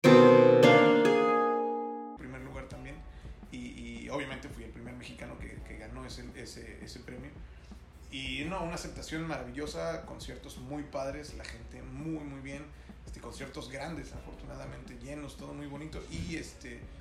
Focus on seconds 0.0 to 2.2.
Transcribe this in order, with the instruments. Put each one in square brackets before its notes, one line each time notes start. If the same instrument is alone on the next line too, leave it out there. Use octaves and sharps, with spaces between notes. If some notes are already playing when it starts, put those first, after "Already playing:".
[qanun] B2 D#3 C4 D6
A#3 D4 F5
G#4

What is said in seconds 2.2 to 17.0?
primer lugar también y, y obviamente fui el primer mexicano que, que ganó ese, ese, ese premio. Y no, una aceptación maravillosa, conciertos muy padres, la gente muy, muy bien, este, conciertos grandes, afortunadamente llenos, todo muy bonito. Y este,